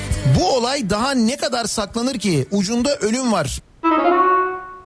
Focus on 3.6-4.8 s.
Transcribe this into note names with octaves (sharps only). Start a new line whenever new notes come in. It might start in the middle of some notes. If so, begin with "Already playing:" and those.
E4
D#4
C#4
F4
F#4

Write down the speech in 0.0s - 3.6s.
Bu olay daha ne kadar saklanır ki? Ucunda ölüm var.